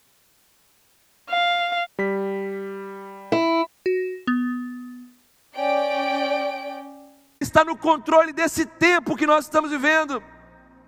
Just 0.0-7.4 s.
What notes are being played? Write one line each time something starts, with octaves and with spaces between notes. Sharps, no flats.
F5
G3 B6
E4
F#4
B3
C#4 D5 G5 D7